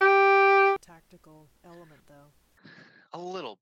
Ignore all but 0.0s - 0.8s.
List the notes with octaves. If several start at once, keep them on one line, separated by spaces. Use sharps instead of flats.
G4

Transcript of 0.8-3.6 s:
tactical element, though. A little